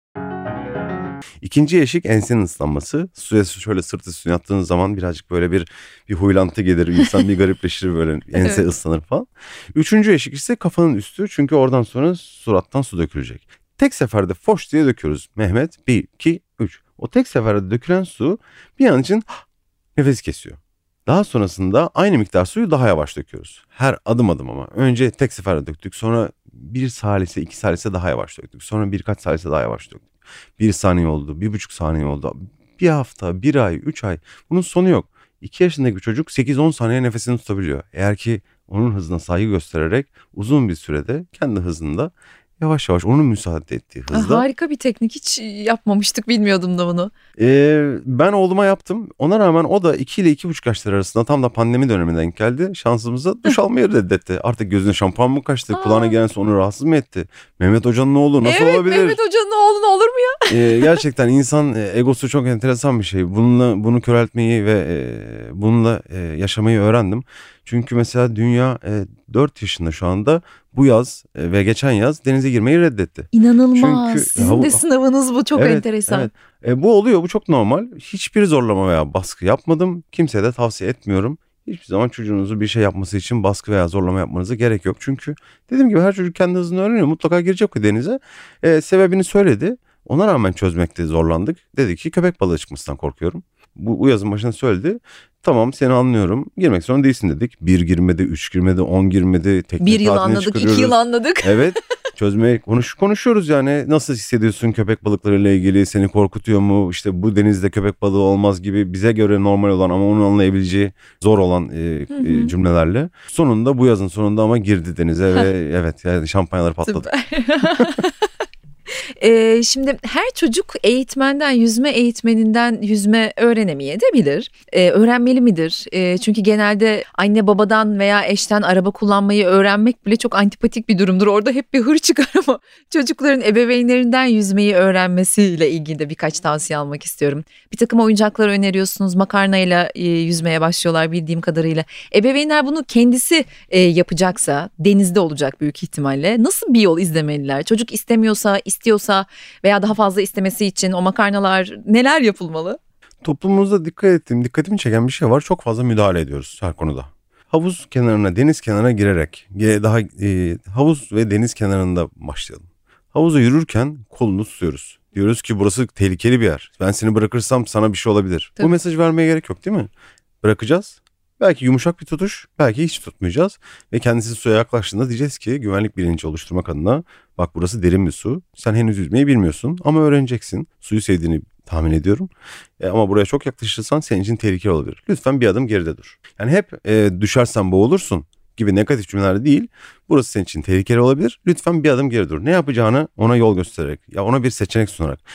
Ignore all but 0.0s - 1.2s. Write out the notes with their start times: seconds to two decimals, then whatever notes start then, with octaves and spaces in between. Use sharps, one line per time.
0.15 F#2 C#3 G#4
0.30 F#4
0.45 C#2 B2 D#4
0.56 C#4
0.65 B3
0.75 F2 C#3 G#3
0.89 F#3
1.04 C#3